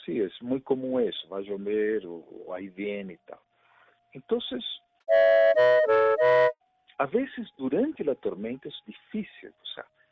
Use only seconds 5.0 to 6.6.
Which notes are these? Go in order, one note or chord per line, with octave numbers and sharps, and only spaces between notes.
C#5 E5
B4 D#5
B4
A4 C#5
B4 D#5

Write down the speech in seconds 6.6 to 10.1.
a veces durante la tormenta es difícil, o sea,